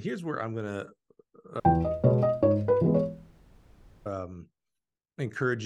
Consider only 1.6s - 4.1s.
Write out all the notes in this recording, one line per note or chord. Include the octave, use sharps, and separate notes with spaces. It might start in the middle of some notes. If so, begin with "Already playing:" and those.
E2 G5
D#5
B2 G#3 B3 C#5
D#5
G#2 C#5
B4
E3 G#3 B3
C#5